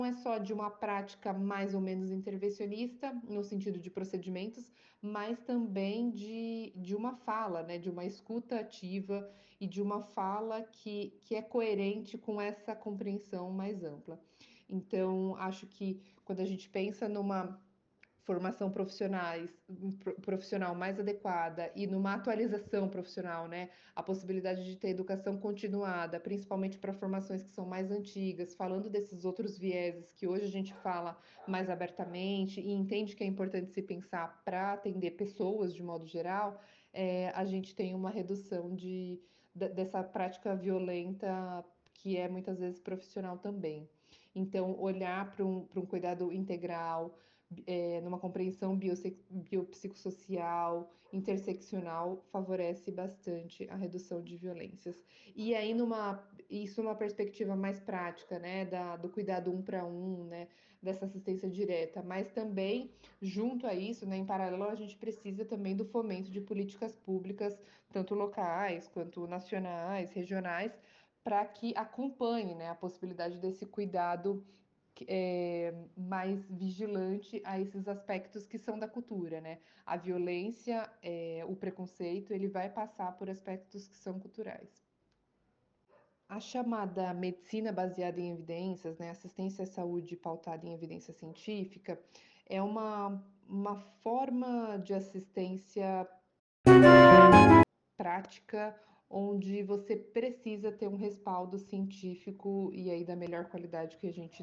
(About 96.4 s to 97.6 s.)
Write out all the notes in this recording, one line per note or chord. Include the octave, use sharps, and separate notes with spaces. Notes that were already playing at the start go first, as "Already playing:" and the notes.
C3 F#4
F4 A#4 D5
F#3
F2 G#2 G#5
E4 B5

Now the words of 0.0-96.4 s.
é só de uma prática mais ou menos intervencionista, no sentido de procedimentos, mas também de, de uma fala, né, de uma escuta ativa e de uma fala que, que é coerente com essa compreensão mais ampla. Então, acho que quando a gente pensa numa formação profissionais, profissional mais adequada e numa atualização profissional, né? A possibilidade de ter educação continuada, principalmente para formações que são mais antigas, falando desses outros vieses que hoje a gente fala mais abertamente e entende que é importante se pensar para atender pessoas de modo geral, é, a gente tem uma redução de, dessa prática violenta que é muitas vezes profissional também. Então, olhar para um, um cuidado integral, é, numa compreensão biopsicossocial, interseccional, favorece bastante a redução de violências. E aí, numa, isso numa perspectiva mais prática, né, da, do cuidado um para um, né, dessa assistência direta, mas também, junto a isso, né, em paralelo, a gente precisa também do fomento de políticas públicas, tanto locais quanto nacionais, regionais, para que acompanhe né, a possibilidade desse cuidado é, mais vigilante a esses aspectos que são da cultura, né? A violência, é, o preconceito, ele vai passar por aspectos que são culturais. A chamada medicina baseada em evidências, né, assistência à saúde pautada em evidência científica, é uma, uma forma de assistência